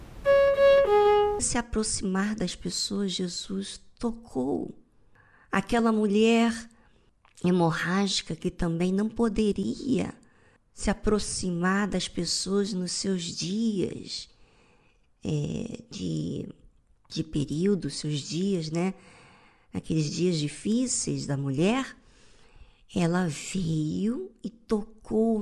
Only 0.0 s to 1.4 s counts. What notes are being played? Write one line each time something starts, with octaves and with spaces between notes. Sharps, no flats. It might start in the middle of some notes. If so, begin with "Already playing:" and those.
C#5
C#5
G#4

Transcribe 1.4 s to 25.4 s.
se aproximar das pessoas, Jesus tocou. Aquela mulher hemorrágica que também não poderia se aproximar das pessoas nos seus dias é, de, de período, seus dias, né? Aqueles dias difíceis da mulher, ela veio e tocou